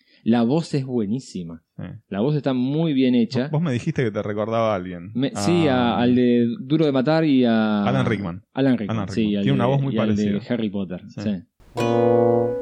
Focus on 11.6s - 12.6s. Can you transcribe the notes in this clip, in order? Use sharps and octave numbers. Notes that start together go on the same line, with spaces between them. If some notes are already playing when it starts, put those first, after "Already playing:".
A#2 B3 C#4 B4